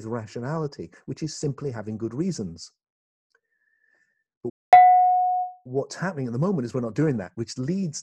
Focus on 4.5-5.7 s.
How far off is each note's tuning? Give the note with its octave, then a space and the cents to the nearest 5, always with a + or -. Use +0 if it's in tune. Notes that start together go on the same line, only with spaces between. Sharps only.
F#5 -25